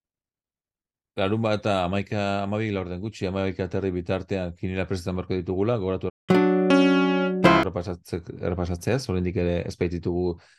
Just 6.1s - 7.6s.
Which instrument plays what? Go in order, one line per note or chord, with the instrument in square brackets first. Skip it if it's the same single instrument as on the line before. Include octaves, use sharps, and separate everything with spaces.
[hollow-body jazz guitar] F#3 D4
[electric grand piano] C#4
[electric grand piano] C#2 E4 [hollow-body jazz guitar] F3 C5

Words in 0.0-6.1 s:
larun bat eta amaika, amabik laurden gutxi, amaika aterri bitartean kinila prestetan barko ditugula, gogoratu